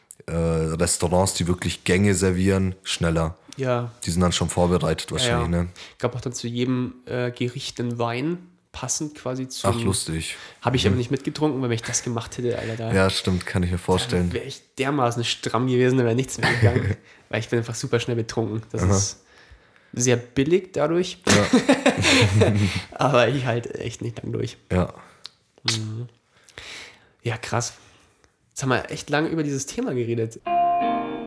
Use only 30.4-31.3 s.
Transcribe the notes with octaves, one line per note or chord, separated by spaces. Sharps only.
C#2 F4
C3 D#3 A#3